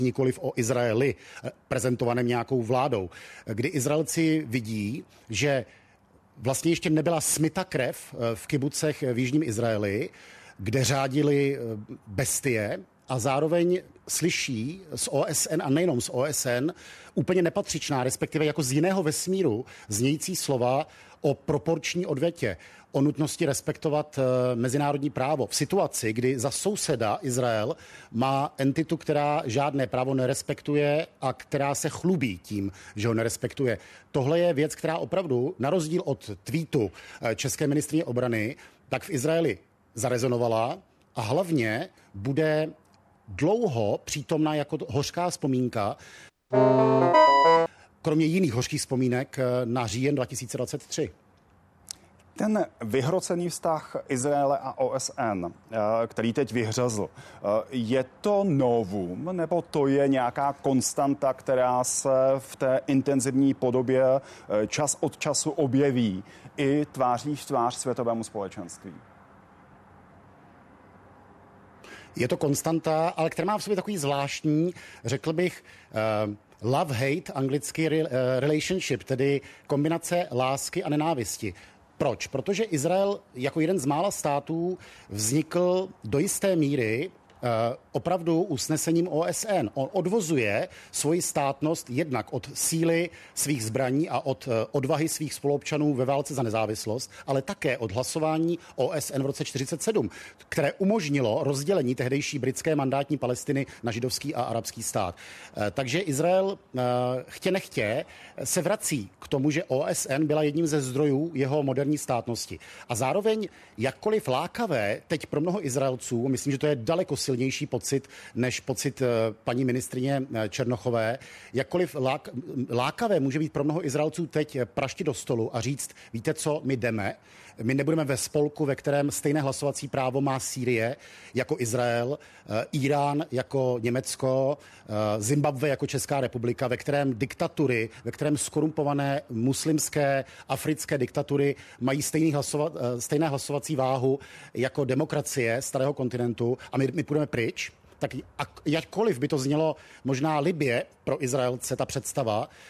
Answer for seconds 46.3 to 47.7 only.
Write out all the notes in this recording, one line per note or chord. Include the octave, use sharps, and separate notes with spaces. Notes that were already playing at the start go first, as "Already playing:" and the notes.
C3 G#3
A3
F3
D#4 B5
C#3
E3